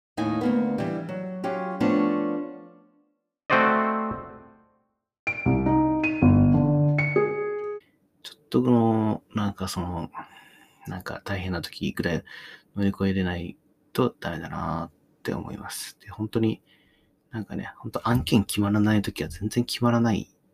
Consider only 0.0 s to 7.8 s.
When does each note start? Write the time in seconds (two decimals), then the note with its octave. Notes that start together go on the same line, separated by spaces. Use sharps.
0.17 D#2 A2 D#4 E4 F5 G#5
0.41 D2 A#3 B3
0.78 E3 G3
1.09 F#3
1.44 F#3 C#4 F4 G4
1.80 F3 A3 B3 C#4 D4 F4
3.50 A3 C4 F#4 C5 D5 D#5
5.27 D7
5.46 C2
5.66 D#4
6.04 D#7
6.22 G1
6.54 D3
6.98 C#7
7.16 G#4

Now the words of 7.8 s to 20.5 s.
ちょっとこの、なんかその、なんか大変な時ぐらい乗り越えれないとダメだなって思います。で、本当に、なんかね、本当案件決まらない時は全然決まらない